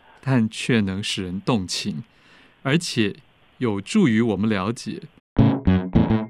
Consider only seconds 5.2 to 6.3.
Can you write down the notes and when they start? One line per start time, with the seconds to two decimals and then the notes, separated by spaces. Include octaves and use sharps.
5.39 A2 C#3
5.67 F#2
5.95 E2 A2
6.10 A2